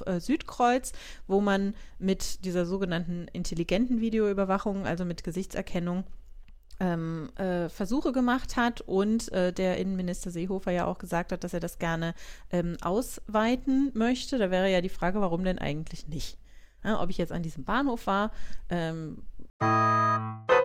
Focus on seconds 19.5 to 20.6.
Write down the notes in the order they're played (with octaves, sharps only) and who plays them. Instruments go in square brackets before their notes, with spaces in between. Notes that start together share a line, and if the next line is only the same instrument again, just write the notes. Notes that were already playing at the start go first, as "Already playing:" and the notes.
[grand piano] A2 [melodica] E4 D#5 D#6
[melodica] F#3 A4 D#6 [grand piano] B4 C5